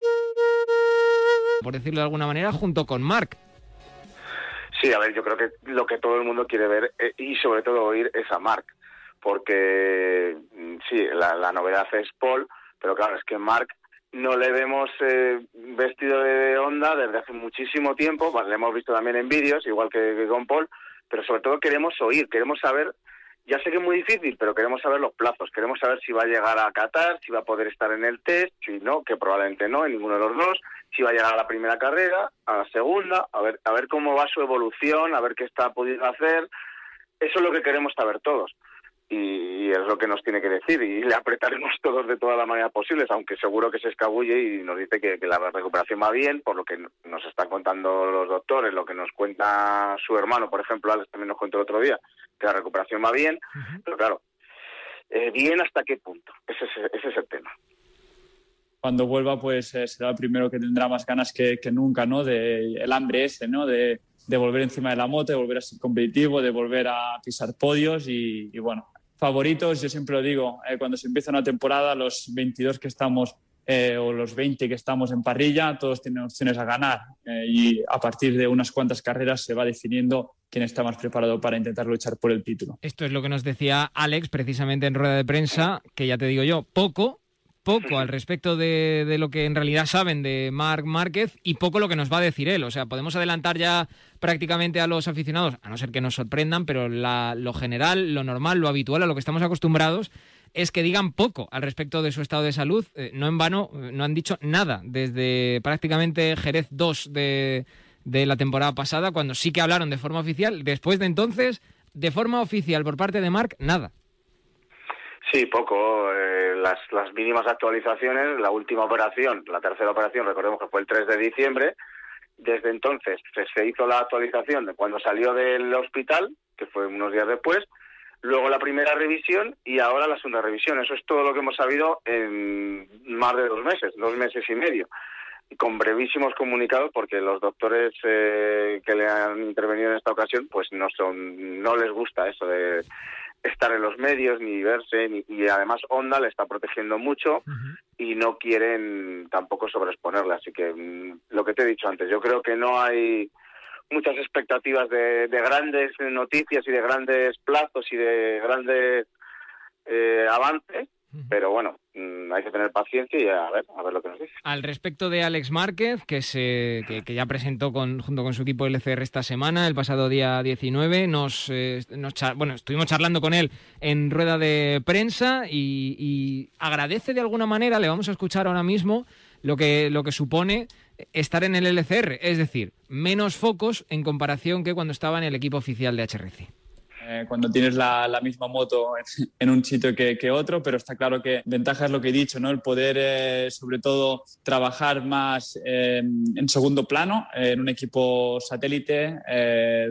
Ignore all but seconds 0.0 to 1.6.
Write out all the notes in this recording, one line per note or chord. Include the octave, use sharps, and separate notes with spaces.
A#4
A#4
A#4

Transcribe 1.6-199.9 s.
por decirlo de alguna manera, junto con Mark. Sí, a ver, yo creo que lo que todo el mundo quiere ver eh, y sobre todo oír es a Mark, porque mm, sí, la, novedad es Paul, pero claro, es que Mark no le vemos eh, vestido de onda desde hace muchísimo tiempo, le hemos visto también en vídeos, igual que, con Paul, pero sobre todo queremos oír, queremos saber ya sé que es muy difícil, pero queremos saber los plazos. Queremos saber si va a llegar a Qatar, si va a poder estar en el test, si no, que probablemente no, en ninguno de los dos si va a llegar a la primera carrera, a la segunda, a ver, a ver cómo va su evolución, a ver qué está pudiendo hacer. Eso es lo que queremos saber todos. Y, es lo que nos tiene que decir. Y le apretaremos todos de toda la manera posible, aunque seguro que se escabulle y nos dice que, la recuperación va bien, por lo que nos están contando los doctores, lo que nos cuenta su hermano, por ejemplo, Alex también nos contó el otro día, que la recuperación va bien. Pero claro, eh, bien hasta qué punto. Ese, ese es el tema cuando vuelva, pues eh, será el primero que tendrá más ganas que, nunca, ¿no? De, el hambre ese, ¿no? De, volver encima de la moto, de volver a ser competitivo, de volver a pisar podios y, bueno, favoritos, yo siempre lo digo, eh, cuando se empieza una temporada, los 22 que estamos eh, o los 20 que estamos en parrilla, todos tienen opciones a ganar y a partir de unas cuantas carreras se va definiendo quién está más preparado para intentar luchar por el título. Esto es lo que nos decía Alex precisamente en rueda de prensa, que ya te digo yo, poco, poco al respecto de, lo que en realidad saben de Marc Márquez y poco lo que nos va a decir él. O sea, podemos adelantar ya prácticamente a los aficionados, a no ser que nos sorprendan, pero lo general, lo normal, lo habitual, a lo que estamos acostumbrados es que digan poco al respecto de su estado de salud. Eh, no en vano, eh, no han dicho nada desde prácticamente Jerez 2 de, de la temporada pasada, cuando sí que hablaron de forma oficial. Después de entonces, de forma oficial por parte de Marc, nada. Sí, poco. Eh, las, las mínimas actualizaciones, la última operación, la tercera operación, recordemos que fue el 3 de diciembre. Desde entonces se, hizo la actualización de cuando salió del hospital, que fue unos días después, luego la primera revisión y ahora la segunda revisión. Eso es todo lo que hemos sabido en más de dos meses, dos meses y medio. con brevísimos comunicados porque los doctores eh, que le han intervenido en esta ocasión pues no son no les gusta eso de estar en los medios ni verse ni, y además Honda le está protegiendo mucho y no quieren tampoco sobreexponerla así que mm, lo que te he dicho antes yo creo que no hay muchas expectativas de, grandes noticias y de grandes plazos y de grandes eh, avances pero bueno, hay que tener paciencia y a ver, a ver lo que nos dice. Al respecto de Alex Márquez, que, se, que, ya presentó con, junto con su equipo LCR esta semana, el pasado día 19, nos, eh, bueno, estuvimos charlando con él en rueda de prensa y, agradece de alguna manera, le vamos a escuchar ahora mismo, lo que, lo que supone estar en el LCR, es decir, menos focos en comparación que cuando estaba en el equipo oficial de HRC. Eh, cuando tienes la, misma moto en, un sitio que, otro, pero está claro que ventaja es lo que he dicho, ¿no? El poder, eh, sobre todo, trabajar más en segundo plano, en un equipo satélite, eh,